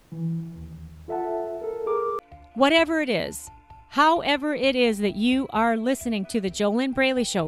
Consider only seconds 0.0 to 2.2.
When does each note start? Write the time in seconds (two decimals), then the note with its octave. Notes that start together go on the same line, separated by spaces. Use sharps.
0.12 E3
0.55 D#2
1.08 F4 A4 E5 F#5 A5
1.61 A4 A#4
1.86 G#4 A#4 D6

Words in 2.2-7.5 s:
whatever it is, however it is that you are listening to the Jolynn Braley Show.